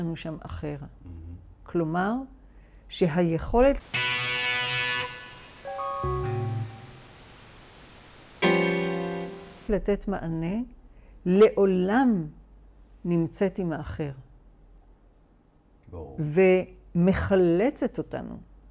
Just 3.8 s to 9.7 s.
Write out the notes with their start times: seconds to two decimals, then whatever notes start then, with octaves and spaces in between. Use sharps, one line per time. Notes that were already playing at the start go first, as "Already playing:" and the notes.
3.95 B3 F#4
5.65 C#5 G5
5.78 C#6 D#6
6.03 C2 F#4
6.23 A2 C3 G5
8.42 F3 G3 B3 C#4 F4